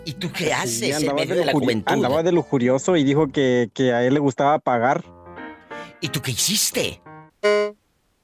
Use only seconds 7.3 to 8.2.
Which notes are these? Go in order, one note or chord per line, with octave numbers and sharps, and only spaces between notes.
G#3